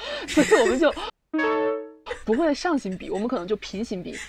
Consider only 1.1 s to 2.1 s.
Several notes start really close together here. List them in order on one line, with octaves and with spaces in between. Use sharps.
D#4 C#5 A4